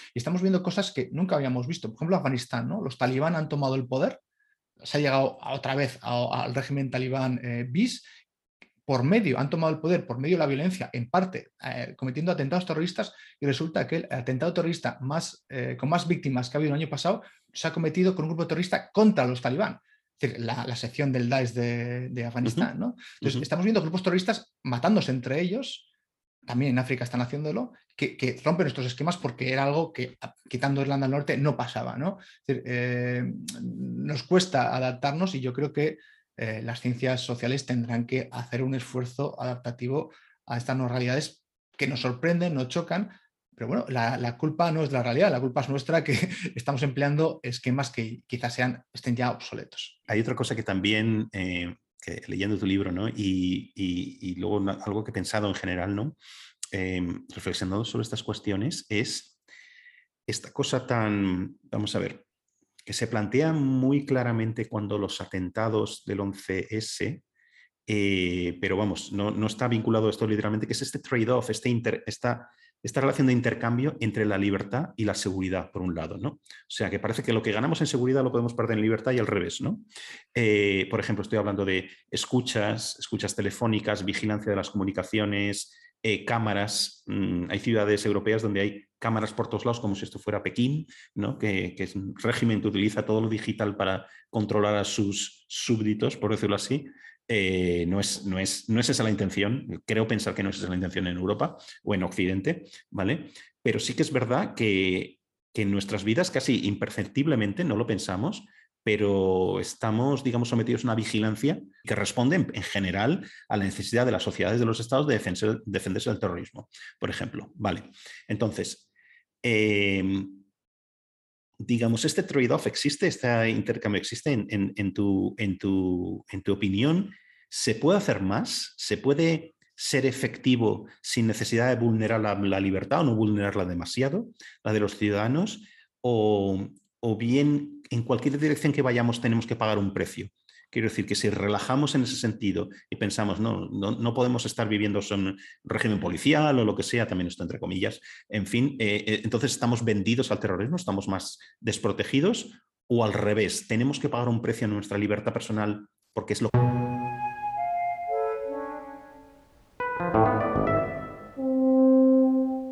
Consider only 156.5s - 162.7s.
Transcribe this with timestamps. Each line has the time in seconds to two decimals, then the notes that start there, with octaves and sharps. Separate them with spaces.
156.54 B2 G#5
157.55 F5
158.09 A4 B4 C#5
158.45 C#4 D4
159.80 B4
160.00 F3
160.14 A2
160.26 B3
160.40 D5
160.56 G#1
160.67 E5
161.38 C4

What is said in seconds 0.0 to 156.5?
Y estamos viendo cosas que nunca habíamos visto. Por ejemplo, Afganistán, ¿no? Los talibán han tomado el poder, se ha llegado otra vez al régimen talibán bis por medio, han tomado el poder por medio de la violencia, en parte eh, cometiendo atentados terroristas, y resulta que el atentado terrorista más, eh, con más víctimas que ha habido el año pasado se ha cometido con un grupo terrorista contra los talibán, es decir, la, sección del Daesh de, Afganistán. ¿no? Entonces, estamos viendo grupos terroristas matándose entre ellos, también en África están haciéndolo, que, rompen estos esquemas porque era algo que, quitando Irlanda del Norte, no pasaba. ¿no? Eh, nos cuesta adaptarnos y yo creo que eh, las ciencias sociales tendrán que hacer un esfuerzo adaptativo a estas nuevas realidades que nos sorprenden, nos chocan, pero bueno, la, culpa no es la realidad, la culpa es nuestra que estamos empleando esquemas que quizás sean, estén ya obsoletos. Hay otra cosa que también, eh, leyendo tu libro, ¿no? y, luego algo que he pensado en general, ¿no? Em, reflexionando sobre estas cuestiones, es esta cosa tan, vamos a ver, que se plantea muy claramente cuando los atentados del 11S, eh, pero vamos, no, está vinculado esto literalmente, que es este trade-off, este esta, esta relación de intercambio entre la libertad y la seguridad, por un lado, ¿no? O sea, que parece que lo que ganamos en seguridad lo podemos perder en libertad y al revés, ¿no? Eh, por ejemplo, estoy hablando de escuchas, escuchas telefónicas, vigilancia de las comunicaciones, eh, cámaras. Mm, hay ciudades europeas donde hay cámaras por todos lados, como si esto fuera Pekín, ¿no? que, es un régimen que utiliza todo lo digital para controlar a sus súbditos, por decirlo así. Eh, no, es, no, es, no es esa la intención, creo pensar que no es esa la intención en Europa o en Occidente, ¿vale? Pero sí que es verdad que, que en nuestras vidas casi imperceptiblemente, no lo pensamos, pero estamos, digamos, sometidos a una vigilancia que responde en, general a la necesidad de las sociedades de los estados de defenderse, del terrorismo, por ejemplo. Vale. Entonces, em, digamos, este trade-off existe, este intercambio existe en, tu, en, tu, en tu opinión. ¿Se puede hacer más? ¿Se puede ser efectivo sin necesidad de vulnerar la, libertad o no vulnerarla demasiado, la de los ciudadanos? O, o bien en cualquier dirección que vayamos tenemos que pagar un precio. Quiero decir que si relajamos en ese sentido y pensamos, no, no, podemos estar viviendo en régimen policial o lo que sea, también esto entre comillas, en fin, eh, eh, entonces estamos vendidos al terrorismo, estamos más desprotegidos o al revés, tenemos que pagar un precio en nuestra libertad personal porque es lo